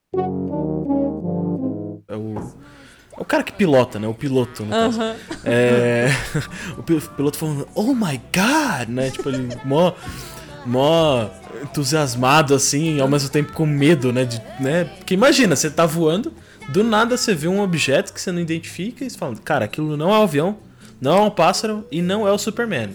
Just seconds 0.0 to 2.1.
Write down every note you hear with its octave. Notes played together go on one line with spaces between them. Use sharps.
F#2 C#3 F#3 F#4
D#2 D#3 F#3 D4
D#2 D#3 G#3 C#4
G2 D3 F3
G#2 E3 G#3 C4